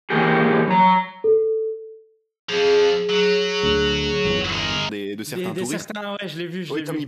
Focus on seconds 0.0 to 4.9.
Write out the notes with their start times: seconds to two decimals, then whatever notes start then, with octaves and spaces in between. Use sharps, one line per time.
0.10 E3 G#3 A#3 G4 G#4
0.68 F#3 A#5
1.24 A4
2.49 F2 F3 G#4
3.09 F#3
3.63 D2
4.25 G1 E2
4.52 G#3 A#4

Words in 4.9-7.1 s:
des, de certains des, touristes. Certains, ouais, je l'ai vu. Je ouais, vu.